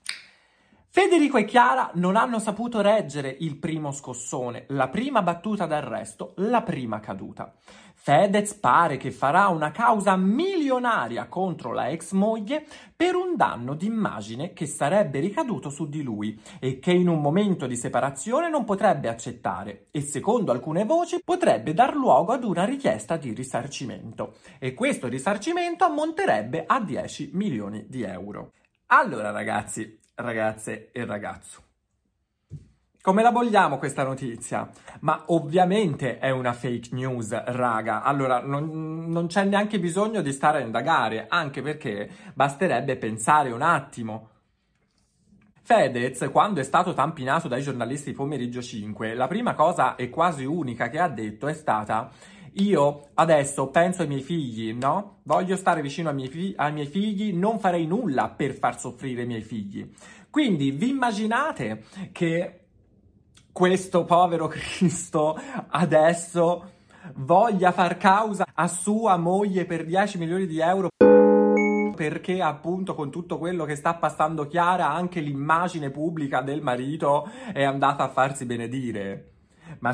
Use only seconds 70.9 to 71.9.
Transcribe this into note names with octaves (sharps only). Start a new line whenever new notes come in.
G#3 D4 B4
C#7